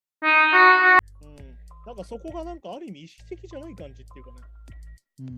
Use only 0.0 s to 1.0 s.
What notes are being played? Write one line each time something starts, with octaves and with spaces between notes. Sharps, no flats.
D#4
F#4
F#4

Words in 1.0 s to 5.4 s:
うん、なんかそこがなんかある意味意識的じゃない感じっていうかね、うん。